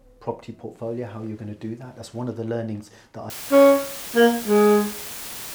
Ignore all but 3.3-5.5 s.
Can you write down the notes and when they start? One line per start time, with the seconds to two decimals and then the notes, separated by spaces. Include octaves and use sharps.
3.52 C#4
4.16 A#3
4.48 G#3